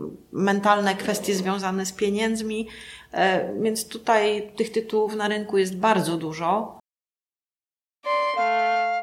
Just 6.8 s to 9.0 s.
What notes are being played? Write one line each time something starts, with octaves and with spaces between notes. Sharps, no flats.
D5 C6
A3 F5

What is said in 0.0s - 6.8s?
mentalne kwestie związane z pieniędzmi. E, więc tutaj tych tytułów na rynku jest bardzo dużo.